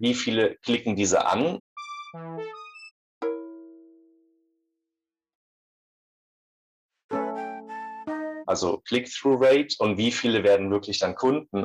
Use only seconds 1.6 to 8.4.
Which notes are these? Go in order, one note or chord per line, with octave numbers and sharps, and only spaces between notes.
D6
E3
A4
D#6
E7
E4 A#4 C#5
A3 C#4 A4 B4
G5
A5
D#4 D#5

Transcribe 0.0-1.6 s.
Wie viele klicken diese an?